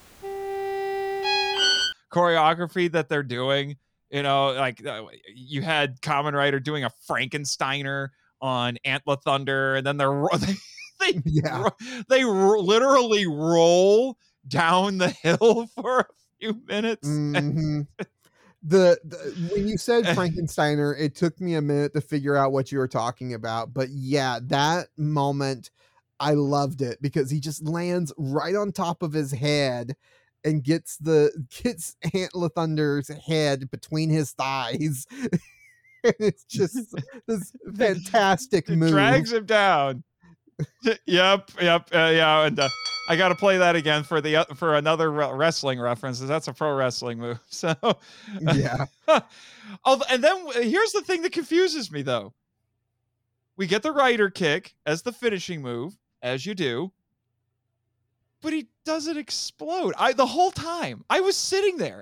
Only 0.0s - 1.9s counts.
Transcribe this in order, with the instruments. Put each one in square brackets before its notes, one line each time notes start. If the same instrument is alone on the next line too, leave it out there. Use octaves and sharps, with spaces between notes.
[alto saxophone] G4
[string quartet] G#5
F#6 G6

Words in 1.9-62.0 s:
choreography that they're doing you know like uh, you had Kamen Rider doing a frankensteiner on antler thunder and then they're they they, Yeah. they literally roll down the hill for a few minutes Mhm. The, the when you said Frankensteiner, it took me a minute to figure out what you were talking about. But yeah, that moment, I loved it because he just lands right on top of his head and gets the gets Antler Thunder's head between his thighs. it's just this fantastic It move. drags him down. yep, yep, uh, yeah, and uh, I got to play that again for the uh, for another re- wrestling reference. 'cause That's a pro wrestling move. So, yeah. And then here's the thing that confuses me though. We get the rider kick as the finishing move, as you do, but he doesn't explode. I the whole time I was sitting there.